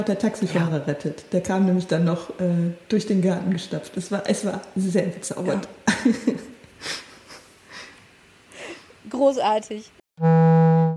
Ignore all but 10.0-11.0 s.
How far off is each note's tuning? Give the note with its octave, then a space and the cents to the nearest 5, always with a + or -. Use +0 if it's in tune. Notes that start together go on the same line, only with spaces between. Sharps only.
E3 -20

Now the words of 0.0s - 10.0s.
der Taxifahrer rettet. Der kam nämlich dann noch äh, durch den Garten gestapft. Es war, es war sehr bezaubernd. Großartig.